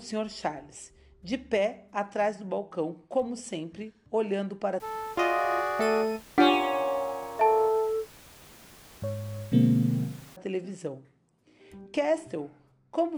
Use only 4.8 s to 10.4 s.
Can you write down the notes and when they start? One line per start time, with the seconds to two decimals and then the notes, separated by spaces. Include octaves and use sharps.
4.81 A4
5.17 F4 F#4 G#4 D5 D#5
5.79 A3 A4 D#7
6.38 A#2 C#4 D4 F4 G4 F#5
7.39 A4 E5 A5
9.02 G#2 C#5
9.52 B2 D3 F3 G#3 A#3 C4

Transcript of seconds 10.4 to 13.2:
televisão. Castle, como